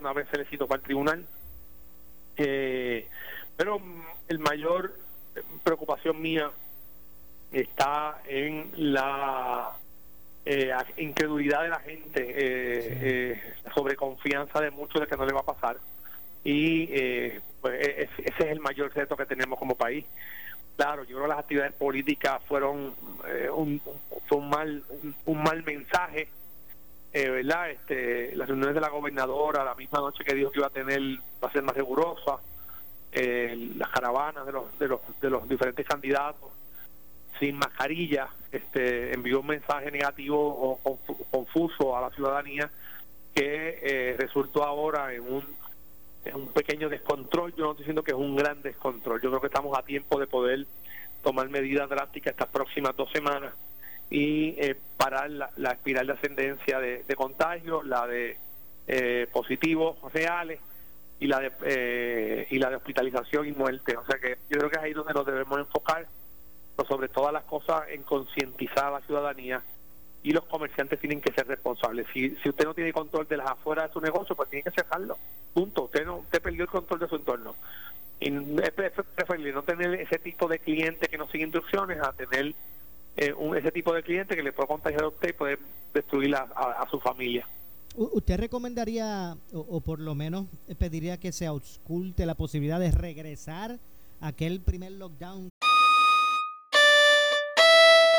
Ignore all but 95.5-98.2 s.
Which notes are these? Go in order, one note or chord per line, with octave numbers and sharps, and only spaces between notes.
D#6
D5
E5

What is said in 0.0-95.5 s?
una vez se les citó para el tribunal. Eh, pero el mayor preocupación mía está en la eh, incredulidad de la gente, eh, eh, sobre confianza de muchos de que no le va a pasar y pues e, ese es el mayor reto que tenemos como país. Claro, yo creo que las actividades políticas fueron eh, un, fue un mal un, mal mensaje, eh, ¿verdad? Este, las reuniones de la gobernadora, la misma noche que dijo que iba a tener, va a ser más rigurosa, eh, las caravanas de los, de los de los diferentes candidatos sin mascarilla, este, envió un mensaje negativo o confuso a la ciudadanía que eh, resultó ahora en un, en un pequeño descontrol. Yo no estoy diciendo que es un gran descontrol. Yo creo que estamos a tiempo de poder tomar medidas drásticas estas próximas dos semanas y eh, parar la, espiral de ascendencia de, contagio, la de eh, positivos reales y la de eh, y la de hospitalización y muerte. O sea que yo creo que es ahí donde nos debemos enfocar, pero sobre todas las cosas en concientizar a la ciudadanía y los comerciantes tienen que ser responsables. Si, si usted no tiene control de las afueras de su negocio, pues tiene que cerrarlo. Punto. Usted no usted perdió el control de su entorno. Y es preferible no tener ese tipo de cliente que no sigue instrucciones a tener eh, un, ese tipo de cliente que le puede contagiar a usted y puede destruir a, su familia. ¿Usted recomendaría, o, por lo menos pediría que se ausculte la posibilidad de regresar a aquel primer lockdown